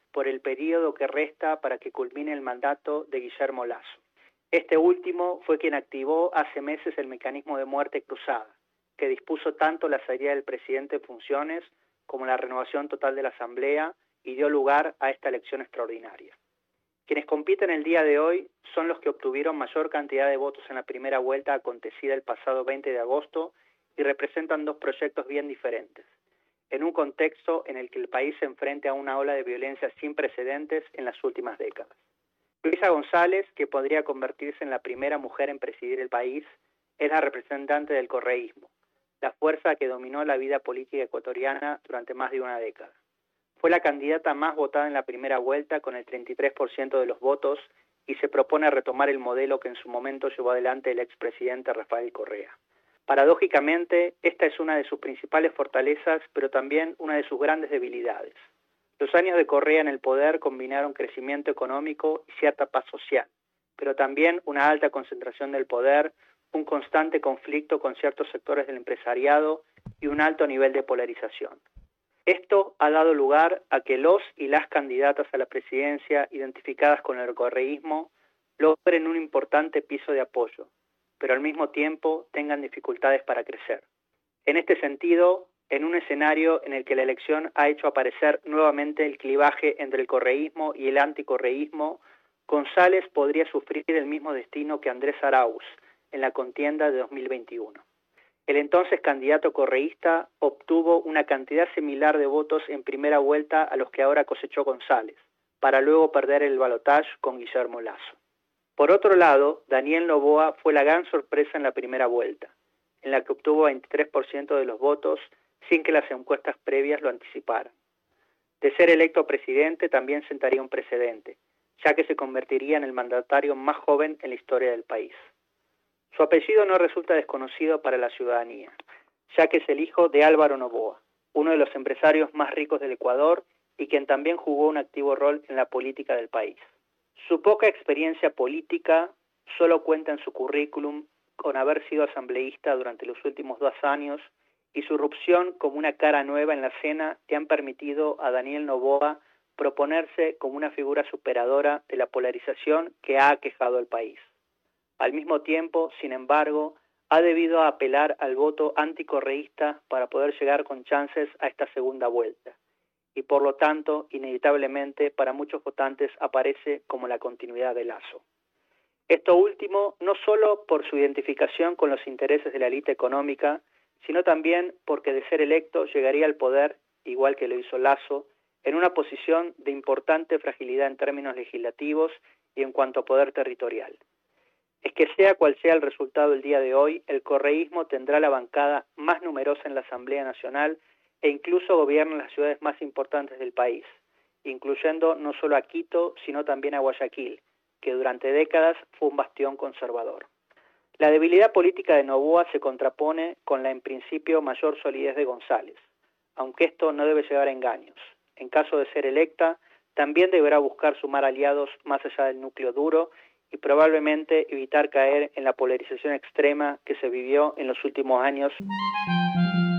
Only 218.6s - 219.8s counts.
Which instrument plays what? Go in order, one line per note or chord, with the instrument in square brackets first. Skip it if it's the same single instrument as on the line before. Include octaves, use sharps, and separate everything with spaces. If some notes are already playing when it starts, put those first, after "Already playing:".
Already playing: [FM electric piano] G3
[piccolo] A#5
C6
G#5
[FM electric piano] F3 [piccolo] G5
[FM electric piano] F3 [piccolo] F5
[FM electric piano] G3
F3